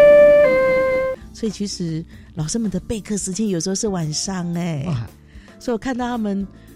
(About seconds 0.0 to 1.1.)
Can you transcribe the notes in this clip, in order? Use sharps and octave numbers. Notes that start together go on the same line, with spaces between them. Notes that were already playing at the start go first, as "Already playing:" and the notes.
Already playing: D5
C5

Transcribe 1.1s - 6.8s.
所以其实老师们的备课时间有时候是晚上哎，所以我看到他们。